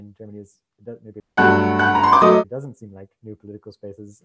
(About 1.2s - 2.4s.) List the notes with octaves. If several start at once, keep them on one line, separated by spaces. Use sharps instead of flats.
G2 F#3 A3 F#5 F#6
F#5 F#6
A#5
C6
D6
F#3 A3 D#5 D#6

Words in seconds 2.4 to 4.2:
it doesn't seem like new political spaces